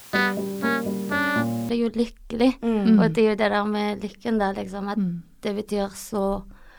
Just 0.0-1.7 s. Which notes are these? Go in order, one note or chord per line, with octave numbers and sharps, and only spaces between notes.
G3 B3
G3
A#3 C#4
G3
C#4 D4
A#2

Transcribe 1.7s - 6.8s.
det jo lykkelig. Mm. Og det er jo det der med lykken der, liksom, at Mm. det betyr så